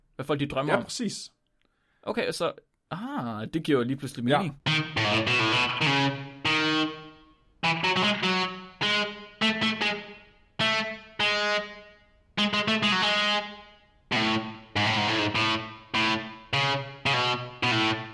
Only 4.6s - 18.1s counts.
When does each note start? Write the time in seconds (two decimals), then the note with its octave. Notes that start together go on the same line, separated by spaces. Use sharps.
4.68 D#3
4.97 A2
5.05 G#2
5.12 A2
5.27 B2
5.40 A2
5.52 B2
5.81 D#3
5.86 C#3
6.46 D#3
7.64 E3
7.84 F#3
7.96 F#3
8.03 G#3
8.24 F#3
8.83 G#3
9.42 A3
9.62 A3
9.82 G#3
10.61 A3
11.20 G#3
12.39 G#3
12.54 G#3
12.68 A3
12.83 G#3
12.92 F#3
13.02 G#3
14.12 B2
14.16 A2
14.76 G#2
14.86 A2
14.98 G#2
15.08 A2
15.19 G#2
15.35 A2
15.94 A2
16.53 C#3
17.06 C#3
17.13 B2
17.63 B2
17.72 A2